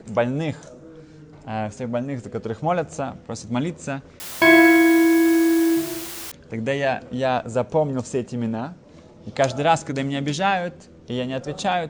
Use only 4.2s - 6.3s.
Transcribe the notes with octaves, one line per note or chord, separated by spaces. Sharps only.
E4 F4 G#6 C#7